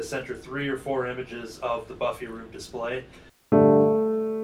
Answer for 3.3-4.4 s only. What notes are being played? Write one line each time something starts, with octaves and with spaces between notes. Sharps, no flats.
G2 D3 A3